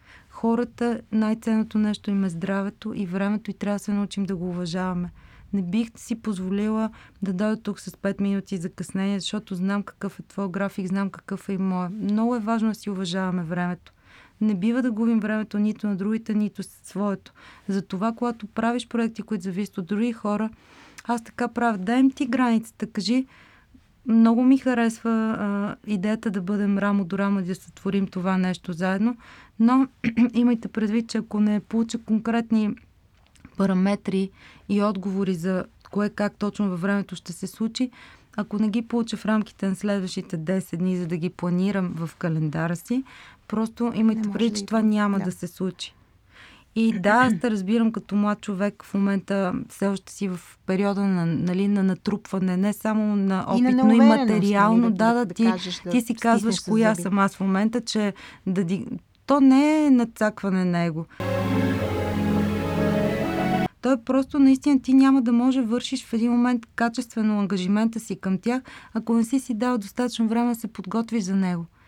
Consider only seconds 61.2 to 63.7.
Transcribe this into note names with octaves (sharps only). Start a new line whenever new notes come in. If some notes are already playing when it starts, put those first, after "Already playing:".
Already playing: G#2 F#3 C4 C#4 C5 C#5
A4
F#2 E3 G#3 C#4 G#4
A4
D#4 D#5
C#3 F#3 A3 E4 E5
F#4 F#5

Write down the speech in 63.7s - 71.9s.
То е просто наистина ти няма да може вършиш в един момент качествено ангажимента си към тях, ако не си си дал достатъчно време да се подготвиш за него.